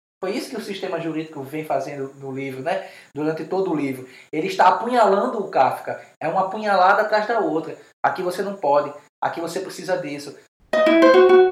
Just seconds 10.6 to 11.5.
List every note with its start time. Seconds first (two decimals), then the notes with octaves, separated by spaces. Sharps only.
10.73 D#5
10.86 E4
11.02 C5
11.14 F#4
11.29 F#4